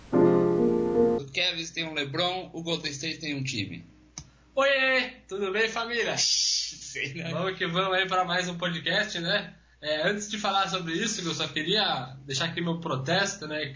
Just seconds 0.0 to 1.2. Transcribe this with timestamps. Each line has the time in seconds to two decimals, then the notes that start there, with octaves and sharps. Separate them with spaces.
0.12 C3 F3 G#3 C4 D4 F4
0.58 A#3
0.95 A#3